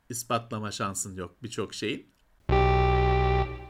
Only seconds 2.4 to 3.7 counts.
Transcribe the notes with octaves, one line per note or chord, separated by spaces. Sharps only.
B1 G4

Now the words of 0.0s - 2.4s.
ispatlama şansın yok birçok şeyin.